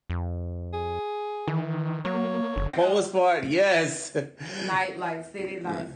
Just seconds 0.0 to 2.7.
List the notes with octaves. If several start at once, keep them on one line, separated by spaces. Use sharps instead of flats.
F2
G#4
D#3 E3
F#3 A#3 C#5
F#1 D3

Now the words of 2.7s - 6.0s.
Poets part, yes. Night lights, city lights.